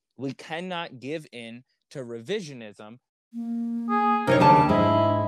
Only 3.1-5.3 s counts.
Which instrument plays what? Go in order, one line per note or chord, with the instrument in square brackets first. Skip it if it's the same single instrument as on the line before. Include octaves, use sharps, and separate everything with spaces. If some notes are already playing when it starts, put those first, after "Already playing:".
[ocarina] A#3
[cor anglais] G#4
[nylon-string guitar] C3 D#4 C#5 [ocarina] D4 [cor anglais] A#4
[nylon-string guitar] D#2 C#3 A5 [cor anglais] G3
[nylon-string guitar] G#2 G#3 [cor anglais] E4